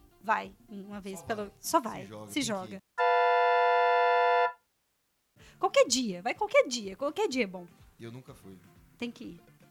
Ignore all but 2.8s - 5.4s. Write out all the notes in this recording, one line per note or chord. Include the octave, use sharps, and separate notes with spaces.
B4 F5 A5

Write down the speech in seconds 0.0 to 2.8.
vai uma vez Só pelo. vai. Só Se vai. joga, Se joga.